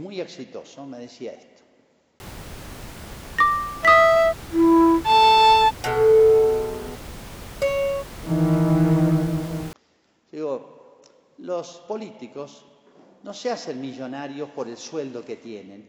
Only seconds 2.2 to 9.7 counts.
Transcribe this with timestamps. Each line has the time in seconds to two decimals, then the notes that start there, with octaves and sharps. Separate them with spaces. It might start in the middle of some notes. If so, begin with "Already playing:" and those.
3.38 D6 A#6
3.85 E5 D#6 B6
4.51 E4
5.07 A4 A5
5.84 B2 G#3 A4
7.62 C#5
8.25 D#3 E3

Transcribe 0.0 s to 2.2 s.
muy exitoso, me decía esto.